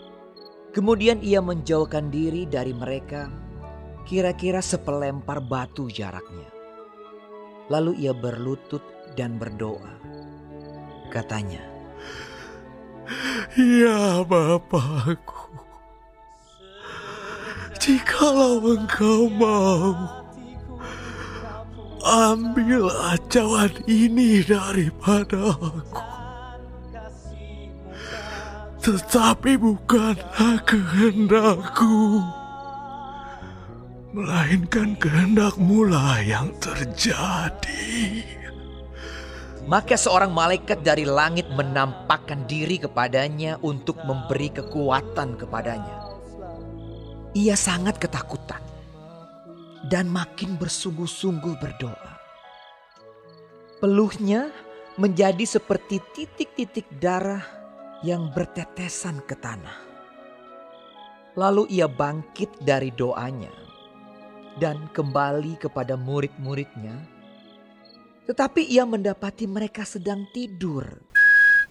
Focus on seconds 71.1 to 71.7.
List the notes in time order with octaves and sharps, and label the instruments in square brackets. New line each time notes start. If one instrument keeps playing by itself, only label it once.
[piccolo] G#6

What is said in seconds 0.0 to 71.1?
Kemudian ia menjauhkan diri dari mereka, kira-kira sepelempar batu jaraknya. Lalu ia berlutut dan berdoa. Katanya, Ya Bapakku, jikalau engkau mau, ambillah cawan ini daripada aku. Tetapi bukanlah kehendakku, melainkan kehendakmu lah yang terjadi. Maka seorang malaikat dari langit menampakkan diri kepadanya untuk memberi kekuatan kepadanya. Ia sangat ketakutan dan makin bersungguh-sungguh berdoa. Peluhnya menjadi seperti titik-titik darah yang bertetesan ke tanah. Lalu ia bangkit dari doanya dan kembali kepada murid-muridnya tetapi ia mendapati mereka sedang tidur